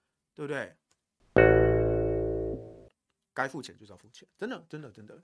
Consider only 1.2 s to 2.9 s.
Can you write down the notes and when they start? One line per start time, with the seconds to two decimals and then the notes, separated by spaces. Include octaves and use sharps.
1.36 A1 F#4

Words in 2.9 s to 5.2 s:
该付钱就是要付钱，真的，真的，真的。